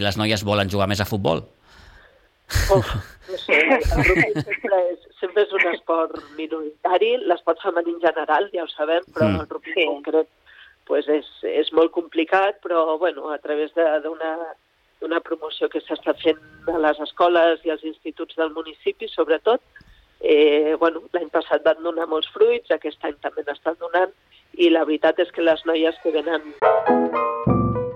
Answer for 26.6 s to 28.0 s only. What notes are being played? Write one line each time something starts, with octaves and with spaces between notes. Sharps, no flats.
A4 A#4 C5 D#5 E5 F#5
B3 E4 G#4 B4 G#5
A#4 D5 C6 D#6
C2 A2 C3 F3 B3 D6
B4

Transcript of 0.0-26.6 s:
i les noies volen jugar més a futbol? Uf, no sé, el rugby sempre és, sempre és un esport minoritari, l'esport femení en general, ja ho sabem, però Mm. el rugby en concret pues és, és molt complicat, però bueno, a través de- d'una d'una promoció que s'està fent a les escoles i als instituts del municipi, sobretot, eh, bueno, l'any passat van donar molts fruits, aquest any també n'estan donant, i la veritat és que les noies que venen,